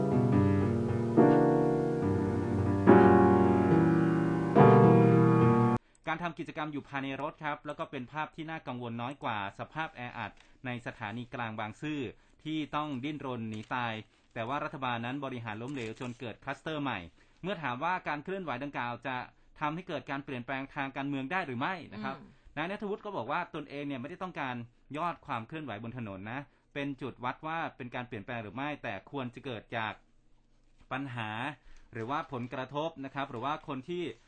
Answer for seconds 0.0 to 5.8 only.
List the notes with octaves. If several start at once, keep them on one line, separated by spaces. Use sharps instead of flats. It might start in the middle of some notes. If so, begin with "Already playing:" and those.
Already playing: C#3 G3 B3 E4
B2
G2
A#2
A#2
C#3 E3 A#3 D4 F#4
G2
A#2
G2
A#2
G2
A#2
G2
A#2
G2
F#2 A#2 G3 C#4 F#4
E3
B2 D3 G3 A#3
E3
E3
A#2